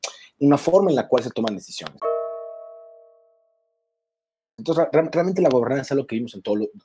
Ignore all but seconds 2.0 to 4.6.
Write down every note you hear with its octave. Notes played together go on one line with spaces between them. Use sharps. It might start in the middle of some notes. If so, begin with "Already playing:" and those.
A#4 D#5 E5 C#6